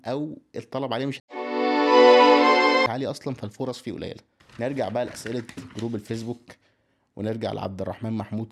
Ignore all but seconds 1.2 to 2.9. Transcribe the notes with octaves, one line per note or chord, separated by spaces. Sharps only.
B3 D4 F#4 A4
B4 B5
C5 C6